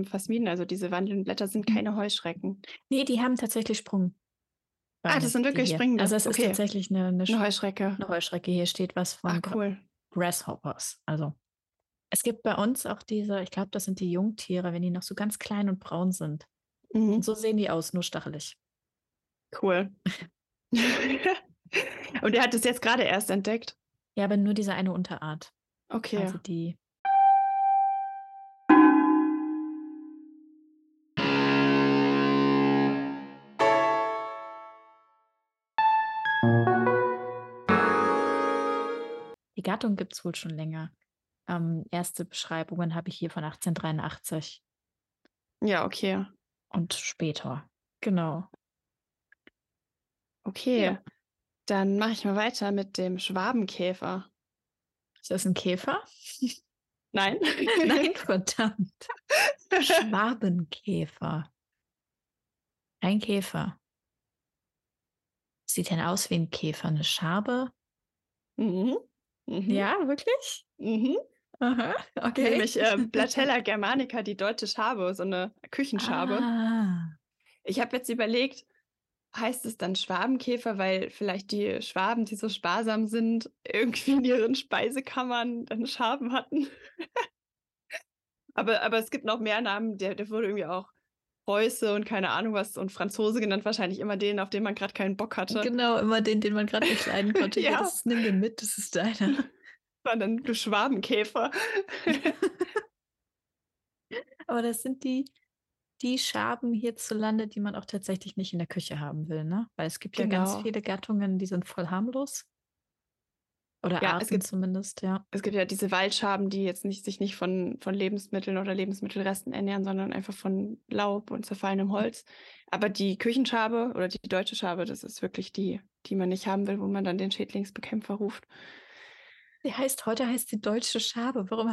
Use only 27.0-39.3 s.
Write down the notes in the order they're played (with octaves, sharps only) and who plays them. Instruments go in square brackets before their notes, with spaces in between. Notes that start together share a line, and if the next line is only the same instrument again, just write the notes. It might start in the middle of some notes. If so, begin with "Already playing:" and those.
[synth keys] G5
[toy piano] C#4 D#4 F#4
[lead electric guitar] G#3 C#4
[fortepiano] E4 A4 C#5
[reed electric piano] A5
G#6
A#2
F#4
B4
[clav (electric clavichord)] E3 F#3 [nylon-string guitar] A3 [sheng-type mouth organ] C#4 D#4 G#4 [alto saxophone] A#4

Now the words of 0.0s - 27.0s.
Phasmiden, also diese wandelnden Blätter, sind keine Heuschrecken. Nee, die haben tatsächlich Sprung. Ah, das sind wirklich springende. Also es okay. ist tatsächlich eine, eine, eine, Heuschrecke. Eine Heuschrecke. Hier steht was von Ach, cool. Grasshoppers. Also es gibt bei uns auch diese, ich glaube, das sind die Jungtiere, wenn die noch so ganz klein und braun sind. Mhm. Und so sehen die aus, nur stachelig. Cool. und er hat es jetzt gerade erst entdeckt? Ja, aber nur diese eine Unterart. Okay. Also die,